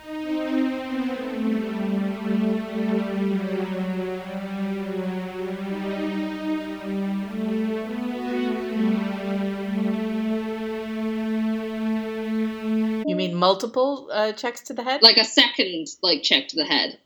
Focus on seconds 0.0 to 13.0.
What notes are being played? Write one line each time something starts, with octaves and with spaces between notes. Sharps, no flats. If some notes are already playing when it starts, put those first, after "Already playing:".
Already playing: D#4
C4
B3
A3
G3
A3
G3
F#3
G3
F#3
G3
D#4
G3
A3
B3
F#4
A3
G3
G3
A3
A3
A3